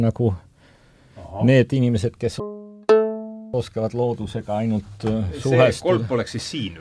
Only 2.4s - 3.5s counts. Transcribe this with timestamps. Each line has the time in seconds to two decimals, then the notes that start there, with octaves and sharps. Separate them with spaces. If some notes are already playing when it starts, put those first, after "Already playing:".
Already playing: G#3
2.89 A3